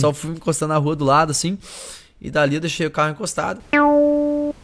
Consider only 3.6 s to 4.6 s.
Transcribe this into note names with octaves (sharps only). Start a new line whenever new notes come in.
D4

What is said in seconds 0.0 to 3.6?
Só fui encostando na rua do lado, assim. E dali eu deixei o carro encostado.